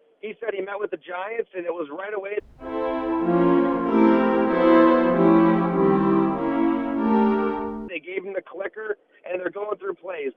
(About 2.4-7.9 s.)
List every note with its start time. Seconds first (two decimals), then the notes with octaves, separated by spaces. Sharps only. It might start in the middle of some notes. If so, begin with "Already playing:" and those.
2.60 C4 E4 A4
3.22 F3 A#3 C#4 F4
3.85 A3 C4 E4 G4 A#4
4.47 F#3 B3 E4 A4 C5
5.09 F3 A3 C#4 E4 G4
5.71 D#3 G3 C4 E4 G4
6.33 A#3 C#4 E4
6.96 A3 D4 G4 A#4